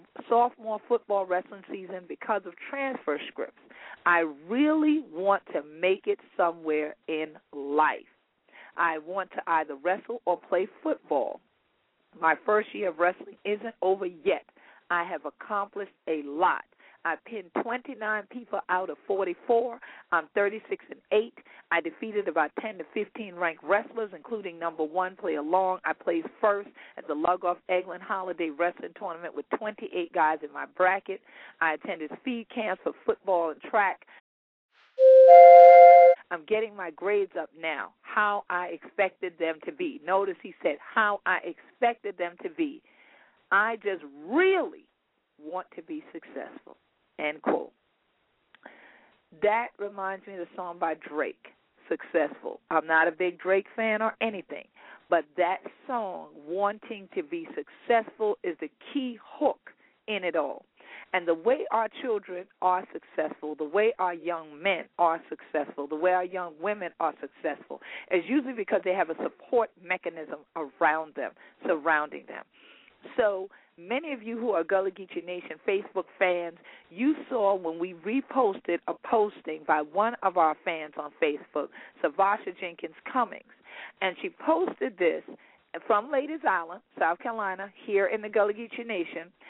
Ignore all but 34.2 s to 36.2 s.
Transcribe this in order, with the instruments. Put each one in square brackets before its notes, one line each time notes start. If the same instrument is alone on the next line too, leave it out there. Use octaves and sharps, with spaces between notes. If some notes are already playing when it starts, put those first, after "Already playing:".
[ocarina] C5
[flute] F5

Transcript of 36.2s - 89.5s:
I'm getting my grades up now, how I expected them to be. Notice he said, how I expected them to be. I just really want to be successful. End quote. That reminds me of the song by Drake, Successful. I'm not a big Drake fan or anything, but that song, Wanting to Be Successful, is the key hook in it all. And the way our children are successful, the way our young men are successful, the way our young women are successful, is usually because they have a support mechanism around them, surrounding them. So many of you who are Gullah Geechee Nation Facebook fans, you saw when we reposted a posting by one of our fans on Facebook, Savasha Jenkins Cummings, and she posted this from Ladies Island, South Carolina, here in the Gullah Geechee Nation